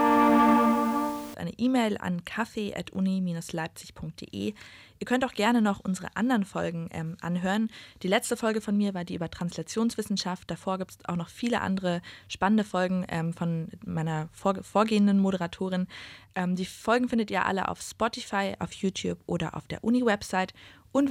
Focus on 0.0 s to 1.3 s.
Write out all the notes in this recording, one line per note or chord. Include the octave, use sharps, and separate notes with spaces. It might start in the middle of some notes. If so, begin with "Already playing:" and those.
Already playing: A#3 D4